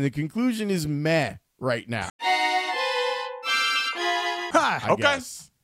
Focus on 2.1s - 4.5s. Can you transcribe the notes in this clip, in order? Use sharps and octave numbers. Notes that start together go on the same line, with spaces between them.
D#4 F#4 F#5 A#5 A#6 C7
B4 C5 G#5 A5 C6
D6 E6 F6 G6 C7 D7
F4 G#4 B5 G#6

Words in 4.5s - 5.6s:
I okay. guess.